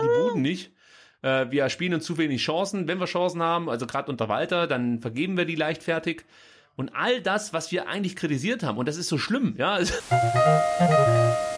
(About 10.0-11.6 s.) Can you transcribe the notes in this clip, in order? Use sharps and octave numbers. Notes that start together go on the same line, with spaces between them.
B2 F5
A#2
B2 D#5
D#3 F5
F3 F5
D#3
D#5
C#3
A#2
D#5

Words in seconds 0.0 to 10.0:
die Buden nicht. Äh, wir spielen uns zu wenig Chancen. Wenn wir Chancen haben, also gerade unter Walter, dann vergeben wir die leichtfertig. Und all das, was wir eigentlich kritisiert haben, und das ist so schlimm, ja,